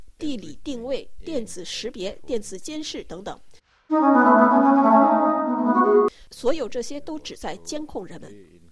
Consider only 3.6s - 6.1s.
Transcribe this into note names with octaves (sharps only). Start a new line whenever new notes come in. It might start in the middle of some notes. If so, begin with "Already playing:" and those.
D#4
C#4
B3
A3
B3
C#4
C#4
C#4
A3
C#4
D#4
B3
A3
B3
F#4
G#4